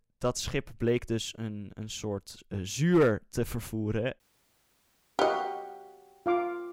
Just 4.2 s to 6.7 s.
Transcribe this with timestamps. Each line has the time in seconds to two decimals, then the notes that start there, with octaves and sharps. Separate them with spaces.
5.19 F#4 G4 D#5 F5 F#5
6.26 F4 F5 D6